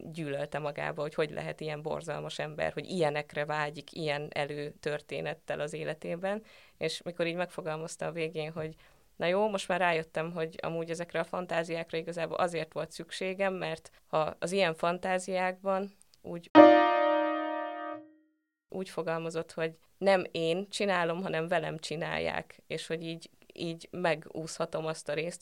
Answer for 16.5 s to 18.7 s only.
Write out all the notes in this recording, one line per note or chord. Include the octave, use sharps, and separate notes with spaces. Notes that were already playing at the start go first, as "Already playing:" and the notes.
D#4 F4 D5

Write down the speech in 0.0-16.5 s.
gyűlölte magába, hogy hogy lehet ilyen borzalmas ember, hogy ilyenekre vágyik, ilyen előtörténettel az életében, és mikor így megfogalmazta a végén, hogy Na jó, most már rájöttem, hogy amúgy ezekre a fantáziákra igazából azért volt szükségem, mert ha az ilyen fantáziákban úgy,